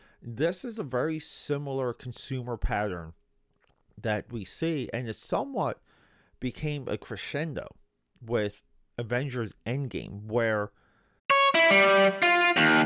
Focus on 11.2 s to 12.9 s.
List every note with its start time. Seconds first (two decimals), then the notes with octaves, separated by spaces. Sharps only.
11.30 C#5
11.55 E4
11.70 G3
12.22 F4
12.57 D#2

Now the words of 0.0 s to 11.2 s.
This is a very similar consumer pattern that we see, and it somewhat became a crescendo with Avengers Endgame, where